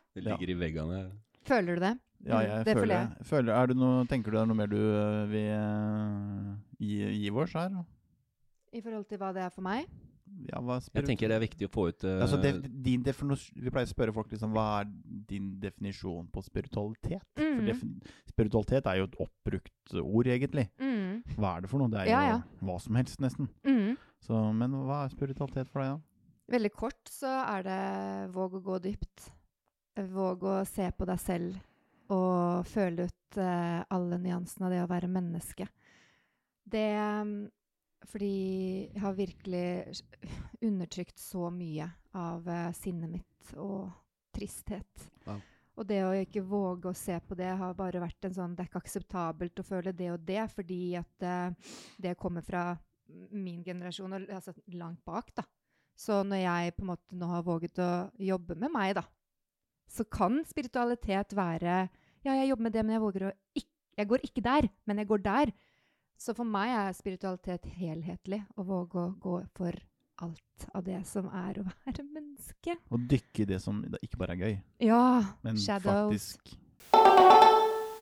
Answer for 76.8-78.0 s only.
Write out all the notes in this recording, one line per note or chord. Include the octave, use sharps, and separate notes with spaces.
A4
G4
F#4
A4
A4